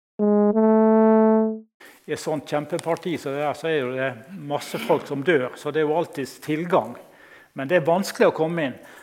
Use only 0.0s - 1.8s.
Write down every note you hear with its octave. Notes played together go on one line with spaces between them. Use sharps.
G#3
A3